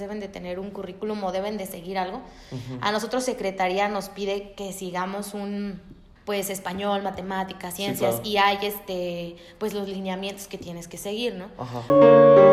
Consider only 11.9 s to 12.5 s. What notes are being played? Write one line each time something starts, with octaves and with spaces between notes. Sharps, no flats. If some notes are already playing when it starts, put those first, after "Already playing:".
Already playing: D3 C#5
A#3
G3